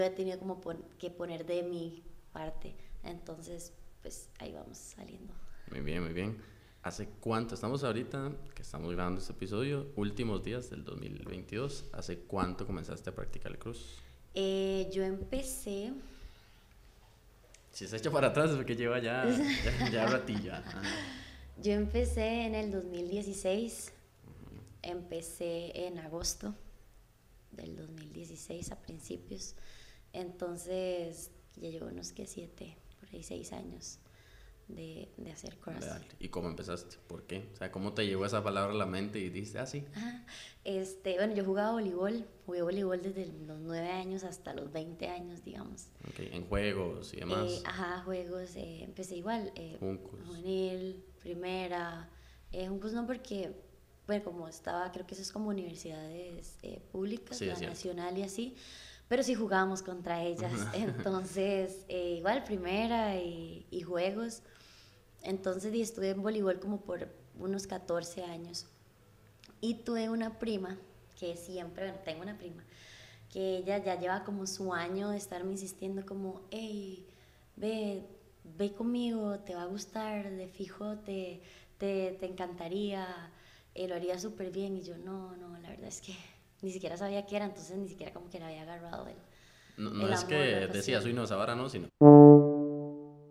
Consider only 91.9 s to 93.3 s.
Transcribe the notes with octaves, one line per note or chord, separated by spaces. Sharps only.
D3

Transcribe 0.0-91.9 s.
he tenido como pon- que poner de mi parte. Entonces, pues ahí vamos saliendo. Muy bien, muy bien. ¿Hace cuánto? Estamos ahorita, que estamos grabando este episodio, últimos días del 2022. ¿Hace cuánto comenzaste a practicar el cruz? Eh, yo empecé, Si se echa para atrás es porque lleva ya, ya, ya ratillo. Ajá. yo empecé en el 2016, empecé en agosto del 2016 a principios, entonces ya llevo unos que siete, por ahí seis años de, de hacer CrossFit. ¿Y cómo empezaste? ¿Por qué? O sea, ¿cómo te llegó esa palabra a la mente y dijiste, ah, sí? Ajá. Este, bueno, yo jugaba voleibol, jugué voleibol desde los 9 años hasta los 20 años, digamos. Ok, En juegos y demás. Eh, ajá, juegos, eh, empecé igual, eh, Juncos. juvenil, primera, eh, Juncos no porque, bueno, como estaba, creo que eso es como universidades eh, públicas, Sí, la nacional y así, pero sí jugábamos contra ellas, entonces, eh, igual primera y, y juegos, entonces y estuve en voleibol como por unos 14 años. Y tuve una prima que siempre, bueno, tengo una prima, que ella ya lleva como su año de estarme insistiendo como, hey, ve, ve conmigo, te va a gustar, de fijo te, te, te encantaría, eh, lo haría súper bien. Y yo, no, no, la verdad es que ni siquiera sabía qué era, entonces ni siquiera como que le había agarrado el... No, no el es amor, que decías, soy no ahora no, sino